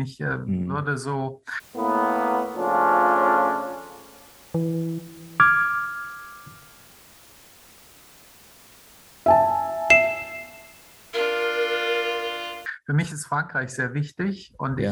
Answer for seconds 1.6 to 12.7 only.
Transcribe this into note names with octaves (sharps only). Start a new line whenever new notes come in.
A2 A#3 B3
C#3 F3 A3 C#4 D4 F4
E3
D6 F6 G#6
E5 G#5 A5
E5 C7 E7
D4 F4 A#4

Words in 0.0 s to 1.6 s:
Ich äh, mhm. würde so,